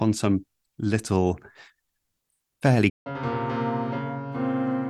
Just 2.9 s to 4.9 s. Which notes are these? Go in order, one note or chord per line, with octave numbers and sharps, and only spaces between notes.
C#3
C3
A#2
C3
C3 A#3
C#3
A#2 C4